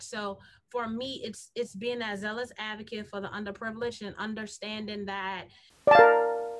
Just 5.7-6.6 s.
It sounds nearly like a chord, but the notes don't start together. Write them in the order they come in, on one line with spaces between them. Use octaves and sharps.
D5 A5 F5 A#4